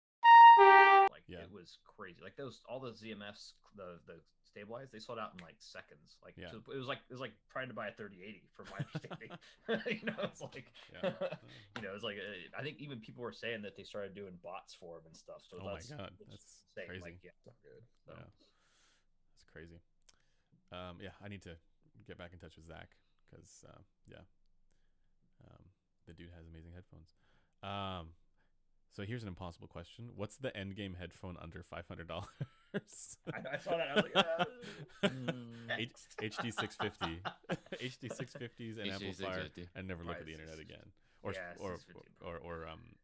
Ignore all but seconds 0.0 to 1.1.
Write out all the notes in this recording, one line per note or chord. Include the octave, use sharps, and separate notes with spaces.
A#5
G4